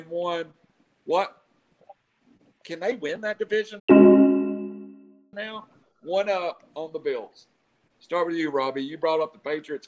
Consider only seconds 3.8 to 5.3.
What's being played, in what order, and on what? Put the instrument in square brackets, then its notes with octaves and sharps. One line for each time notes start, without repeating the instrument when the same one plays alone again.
[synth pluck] G#3 C#4 F#4 E7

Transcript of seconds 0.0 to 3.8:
and one. What can they win that division